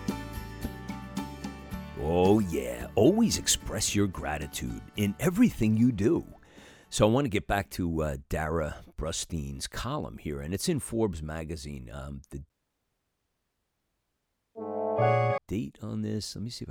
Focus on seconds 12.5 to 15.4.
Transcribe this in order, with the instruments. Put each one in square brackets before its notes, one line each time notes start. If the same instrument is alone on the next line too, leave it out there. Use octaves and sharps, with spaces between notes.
[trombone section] G#2 A3
[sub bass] A#2 [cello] G#4 C#5 [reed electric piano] D5 F#5